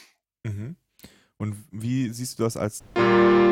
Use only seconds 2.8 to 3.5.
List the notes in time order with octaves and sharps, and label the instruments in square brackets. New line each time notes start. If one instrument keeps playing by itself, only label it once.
[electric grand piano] A#2 G3 A#3 F4